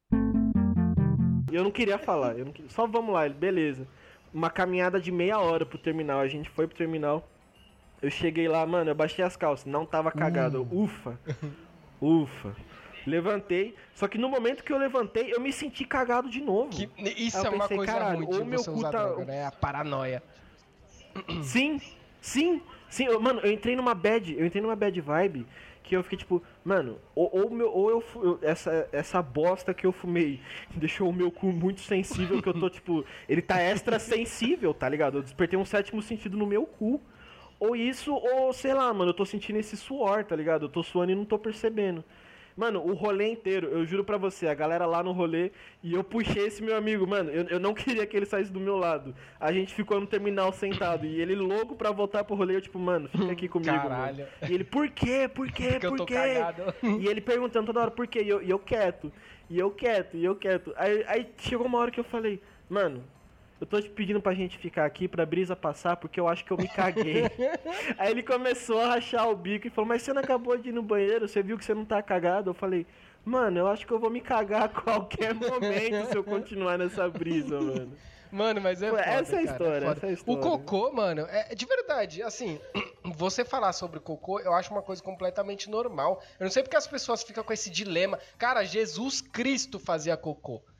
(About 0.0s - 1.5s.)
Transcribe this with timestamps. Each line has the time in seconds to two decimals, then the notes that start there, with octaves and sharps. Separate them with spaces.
0.12 G1 A3 C4
0.34 A3 C4
0.55 F2 G3 A#3
0.76 F3 A3
0.97 C3 D#3 G3
1.18 F3 A3